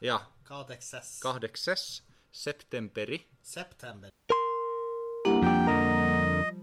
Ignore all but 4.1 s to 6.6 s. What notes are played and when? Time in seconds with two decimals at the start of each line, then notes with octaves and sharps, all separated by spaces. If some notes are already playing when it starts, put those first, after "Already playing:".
4.30 A#4 C6
5.25 G3 A#3 D4 E4 G4 F#5
5.43 F2 F3 G3 G4 G5
5.67 F2 D3 A#4 D#5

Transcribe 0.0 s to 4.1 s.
Ja. Kadekses. Kahdekses septemberi September.